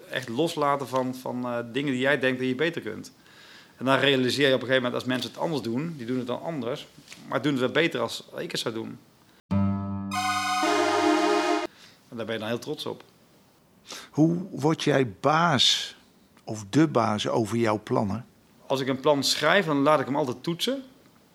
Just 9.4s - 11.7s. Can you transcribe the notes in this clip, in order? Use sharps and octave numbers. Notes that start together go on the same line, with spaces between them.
G2
F#5 C6 D#6
D#4 F4 G#4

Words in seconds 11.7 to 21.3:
En daar ben je dan heel trots op. Hoe word jij baas of de baas over jouw plannen? Als ik een plan schrijf, dan laat ik hem altijd toetsen